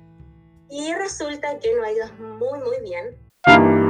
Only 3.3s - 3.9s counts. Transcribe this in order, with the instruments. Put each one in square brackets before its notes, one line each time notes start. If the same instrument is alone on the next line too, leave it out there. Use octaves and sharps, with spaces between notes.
[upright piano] G2 E3 G3 A#3 D#4 [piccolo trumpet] F5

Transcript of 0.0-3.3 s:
Y resulta que nos ha ido muy, muy bien.